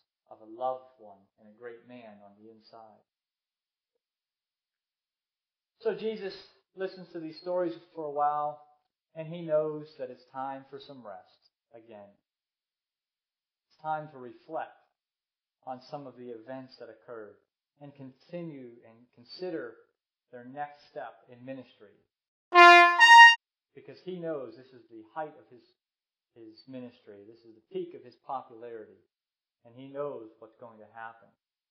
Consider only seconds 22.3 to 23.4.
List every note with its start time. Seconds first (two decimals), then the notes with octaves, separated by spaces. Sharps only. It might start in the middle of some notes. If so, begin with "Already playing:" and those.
22.54 F4
22.99 A#5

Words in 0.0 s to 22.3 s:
of a loved one and a great man on the inside. So Jesus listens to these stories for a while, and he knows that it's time for some rest again. It's time to reflect on some of the events that occurred and continue and consider their next step in ministry.